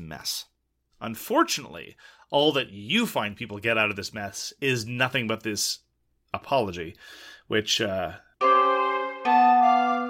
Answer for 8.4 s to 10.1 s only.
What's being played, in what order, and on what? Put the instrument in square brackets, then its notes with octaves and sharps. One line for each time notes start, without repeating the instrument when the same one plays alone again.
[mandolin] C#4 D#4 G4 [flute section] C5
[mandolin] B3 [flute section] A5
[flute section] F5 D6